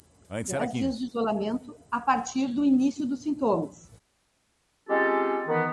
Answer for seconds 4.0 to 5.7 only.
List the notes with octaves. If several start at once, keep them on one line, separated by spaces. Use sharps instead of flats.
G#3 C4 C#4 F4 G4 A4
D#3 E3 B3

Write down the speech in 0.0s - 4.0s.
Antes 10 era 15. dias de isolamento a partir do início dos sintomas.